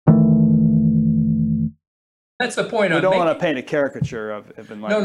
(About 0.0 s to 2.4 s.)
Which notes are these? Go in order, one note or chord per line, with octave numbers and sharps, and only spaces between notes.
F1 D#3 E3 A3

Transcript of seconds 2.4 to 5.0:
that's the point We I'm don't want to paint a caricature of, of No, enlightenment.